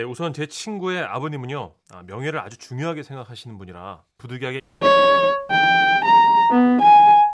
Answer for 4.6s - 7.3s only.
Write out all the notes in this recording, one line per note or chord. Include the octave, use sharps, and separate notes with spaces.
C#5
G5
A#5
B3
G#5